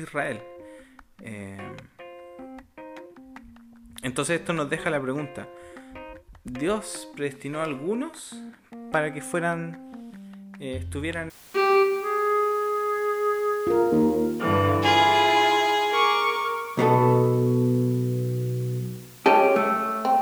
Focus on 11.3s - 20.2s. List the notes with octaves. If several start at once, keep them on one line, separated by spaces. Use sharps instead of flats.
G4
G#4
F4 A#4
D#2
G2 D3 E3
E4 F4 G#4
A#4 C#6 D6
B1 B2 B3 A4
F3 G#3 C#4 G4 A4
A3
C4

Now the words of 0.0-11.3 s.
Israel. Eh, entonces esto nos deja la pregunta. ¿Dios predestinó a algunos para que fueran, eh, estuvieran